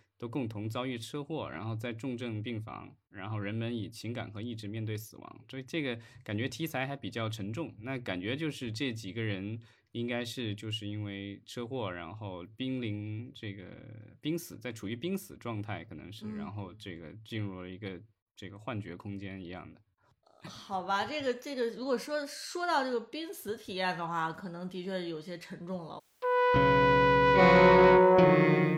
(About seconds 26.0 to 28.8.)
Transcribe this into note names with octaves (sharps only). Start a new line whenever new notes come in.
B4
B1 C#3
F3 F#3 F#4
D3 D#3 F3